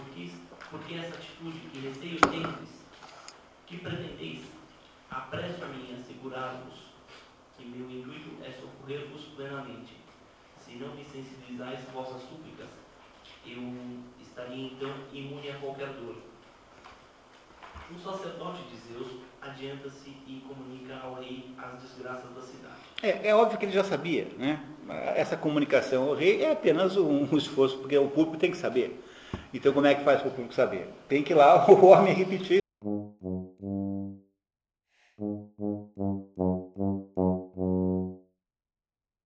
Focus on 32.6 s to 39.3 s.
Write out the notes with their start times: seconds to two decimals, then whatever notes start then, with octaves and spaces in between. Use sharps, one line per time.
32.84 G#2
33.23 F#2
33.62 G2
35.20 G#2
35.59 G#2
35.98 G2
36.38 F#2
36.78 G2
37.17 F#2
37.56 F#2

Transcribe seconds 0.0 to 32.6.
que, por que essa atitude e receio tendes? Que pretendeis? Apresso-me a assegurar-vos que meu intuito é socorrer-vos plenamente. Se não me sensibilizais vossas súplicas, eu estaria então imune a qualquer dor. Um sacerdote de Zeus adianta-se e comunica ao rei as desgraças da cidade. É, é, óbvio que ele já sabia, né? Essa comunicação ao rei é apenas um, esforço, porque o público tem que saber. Então, como é que faz para o público saber? Tem que ir lá o homem repetir